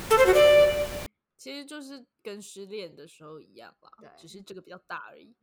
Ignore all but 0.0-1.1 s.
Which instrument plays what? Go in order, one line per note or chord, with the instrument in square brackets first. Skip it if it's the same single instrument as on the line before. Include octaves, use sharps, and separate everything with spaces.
[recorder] A4
C5
F#4
D5